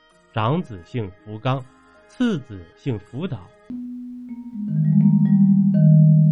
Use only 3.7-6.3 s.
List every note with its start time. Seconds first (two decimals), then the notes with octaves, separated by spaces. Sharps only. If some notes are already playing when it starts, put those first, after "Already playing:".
Already playing: B3
4.29 A#3
4.53 G#3
4.68 D#3
4.76 E3
4.85 G3
4.92 G#3
5.01 A#3
5.26 G3
5.74 D#3